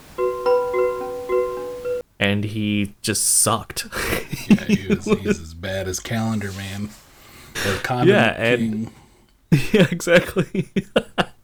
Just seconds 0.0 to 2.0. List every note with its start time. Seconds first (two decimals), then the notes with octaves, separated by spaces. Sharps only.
0.18 F#4 B4
0.46 C#4 B4 B5
0.74 F#4
0.79 B4
1.01 C#4
1.29 F#4 B4
1.57 D4
1.85 B4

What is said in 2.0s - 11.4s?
and he just sucked. Yeah, he was, he's as bad as Calendar Man. Or Condiment Yeah, and- King. yeah, exactly.